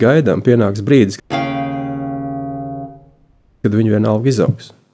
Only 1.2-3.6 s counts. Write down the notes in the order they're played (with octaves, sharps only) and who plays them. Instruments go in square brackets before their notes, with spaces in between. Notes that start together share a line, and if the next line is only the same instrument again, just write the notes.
[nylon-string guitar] D#2 C#3 F5 G5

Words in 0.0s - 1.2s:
gaidām, pienāks brīdis,